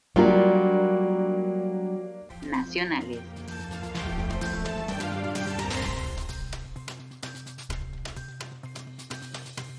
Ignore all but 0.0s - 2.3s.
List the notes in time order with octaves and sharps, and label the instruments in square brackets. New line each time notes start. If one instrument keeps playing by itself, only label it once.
[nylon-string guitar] F#3 G3 F4 [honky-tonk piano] A#3 D4 A#4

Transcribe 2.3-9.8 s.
nacionales.